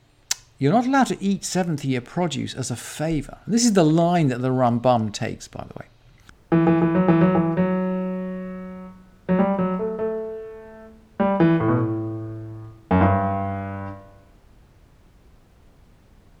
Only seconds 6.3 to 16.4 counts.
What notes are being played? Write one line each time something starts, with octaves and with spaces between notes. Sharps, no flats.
E3
E3
E3
F#3
E3
F#3
E3
F#3
F#3
G3
F#3
A3
A3
G3
E3
A2
B2
A2
F#2
G2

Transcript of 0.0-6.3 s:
you're not allowed to eat seventh year produce as a favor. This is the line that the Rambam takes, by the way.